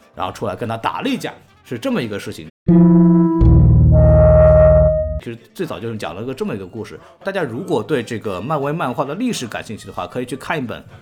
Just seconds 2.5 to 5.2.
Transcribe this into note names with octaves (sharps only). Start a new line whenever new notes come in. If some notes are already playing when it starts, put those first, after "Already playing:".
F3 E4
A#1 D#2
D#5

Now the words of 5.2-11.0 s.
就是最早就是讲了个这么一个故事。大家如果对这个漫威漫画的历史感兴趣的话，可以去看一本